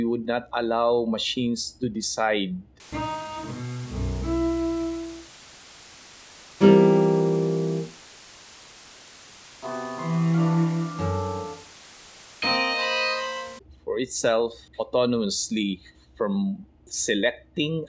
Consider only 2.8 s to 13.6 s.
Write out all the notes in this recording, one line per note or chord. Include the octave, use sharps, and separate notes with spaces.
D#4
B2
B1 F#2
E4
E3 G3 A#3 C4 F4 A#4
C3 B3 F#4
E3 C6
D4 F5
F#2 A4
A#3 C4 D#5
C5 B5